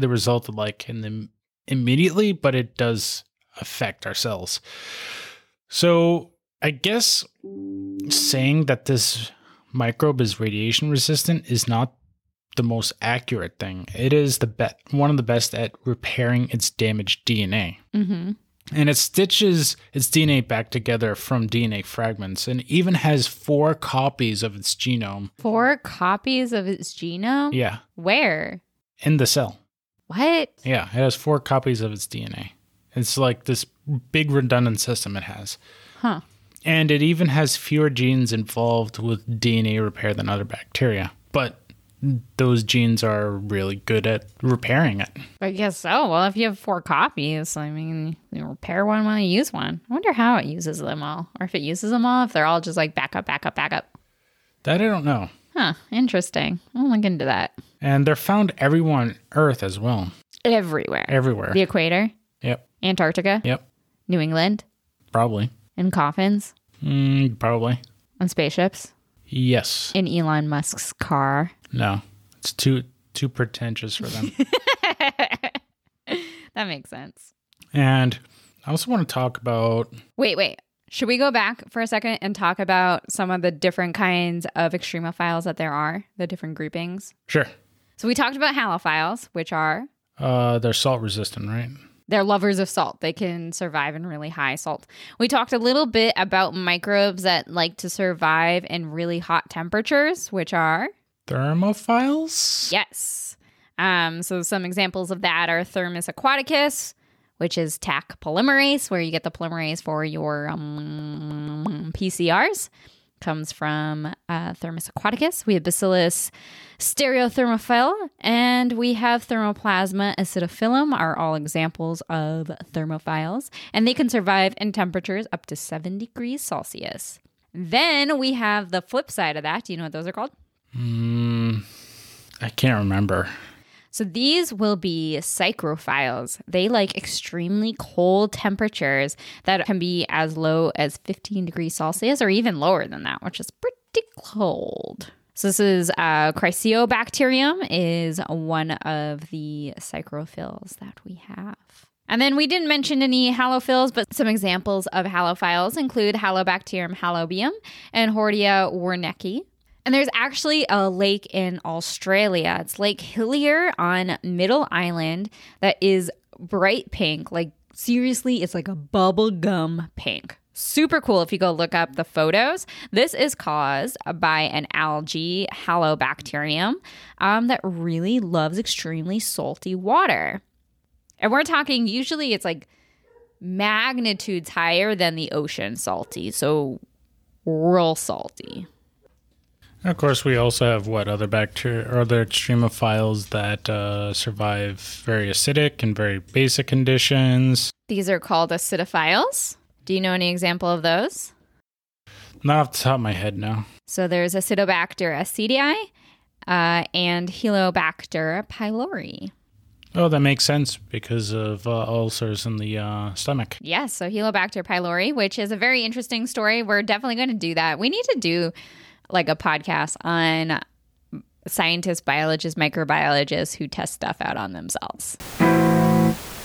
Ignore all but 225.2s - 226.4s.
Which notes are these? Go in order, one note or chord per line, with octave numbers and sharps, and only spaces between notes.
A2 E3 E4 F#4 B4 C5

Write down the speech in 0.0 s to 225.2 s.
the result like in the immediately, but it does affect our cells. So I guess saying that this microbe is radiation resistant is not the most accurate thing. It is the be- one of the best at repairing its damaged DNA. Mm-hmm. And it stitches its DNA back together from DNA fragments and even has four copies of its genome. Four copies of its genome? Yeah, Where? in the cell. What? Yeah, it has four copies of its DNA. It's like this big redundant system it has. Huh. And it even has fewer genes involved with DNA repair than other bacteria. But those genes are really good at repairing it. I guess so. Well, if you have four copies, I mean, you repair one when you use one. I wonder how it uses them all. Or if it uses them all, if they're all just like backup, backup, back up, back up. That I don't know. Huh. Interesting. I'll look into that. And they're found everywhere on Earth as well. Everywhere. Everywhere. The equator, Yep. Antarctica, Yep. New England, Probably. in coffins, Mm, probably. on spaceships, Yes. in Elon Musk's car. No. It's too too pretentious for them. That makes sense. and I also want to talk about Wait, wait. Should we go back for a second and talk about some of the different kinds of extremophiles that there are, the different groupings? sure. So we talked about halophiles, which are Uh they're salt resistant, right? They're lovers of salt. They can survive in really high salt. We talked a little bit about microbes that like to survive in really hot temperatures, which are Thermophiles? yes. Um, so some examples of that are Thermus aquaticus, which is Taq polymerase, where you get the polymerase for your um, PCRs. Comes from uh, Thermus aquaticus. We have Bacillus stearothermophilus, and we have Thermoplasma acidophilum, are all examples of thermophiles, and they can survive in temperatures up to 7 degrees Celsius. Then we have the flip side of that. Do you know what those are called? Mm, I can't remember. So these will be psychrophiles. They like extremely cold temperatures that can be as low as 15 degrees Celsius or even lower than that, which is pretty cold. So this is uh, Chryseobacterium is one of the psychrophiles that we have. And then we didn't mention any halophiles, but some examples of halophiles include Halobacterium halobium and Hortaea werneckii. And there's actually a lake in Australia. It's Lake Hillier on Middle Island that is bright pink. Like, seriously, it's like a bubble gum pink. Super cool if you go look up the photos. This is caused by an algae, Halobacterium, um, that really loves extremely salty water. And we're talking, usually it's like magnitudes higher than the ocean salty. So, real salty. Of course, we also have what other bacteria or other extremophiles that uh, survive very acidic and very basic conditions. These are called acidophiles. Do you know any example of those? Not off the top of my head now. So there's Acetobacter aceti uh, and Helicobacter pylori. Oh, that makes sense because of uh, ulcers in the uh, stomach. Yes, so Helicobacter pylori, which is a very interesting story. We're definitely going to do that. We need to do like a podcast on scientists, biologists, microbiologists who test stuff out on themselves.